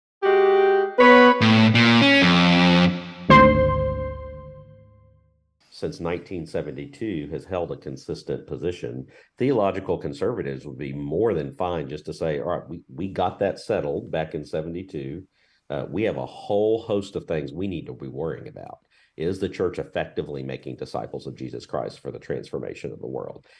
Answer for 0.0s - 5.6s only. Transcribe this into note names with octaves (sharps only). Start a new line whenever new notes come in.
G#3 F#4 G4
B3 B4 C#5 B5
A2
A#2
C#4
F2
G#1 D2 C5 C6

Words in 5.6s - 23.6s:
since 1972 has held a consistent position. Theological conservatives would be more than fine just to say, all right, we, we got that settled back in 72. Uh, we have a whole host of things we need to be worrying about. Is the church effectively making disciples of Jesus Christ for the transformation of the world?